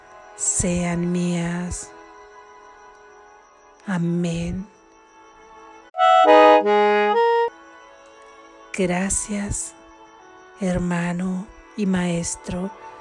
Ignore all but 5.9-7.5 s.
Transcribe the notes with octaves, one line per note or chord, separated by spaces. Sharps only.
E5 F#5
D#4 G#4 B4
G#3 G#4
A#4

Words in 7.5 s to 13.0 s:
Gracias, hermano y maestro